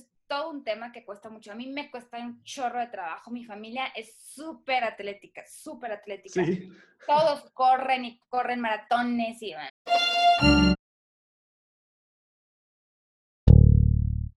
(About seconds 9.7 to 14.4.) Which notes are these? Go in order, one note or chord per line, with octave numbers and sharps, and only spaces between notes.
F5
C#2 F#3 D4 F6
D1